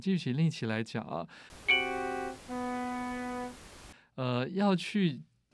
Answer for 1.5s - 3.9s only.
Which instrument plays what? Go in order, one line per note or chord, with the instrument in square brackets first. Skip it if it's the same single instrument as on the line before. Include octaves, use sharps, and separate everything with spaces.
[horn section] C4 F#4 G4 [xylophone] C#7 D7 F#7
[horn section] B3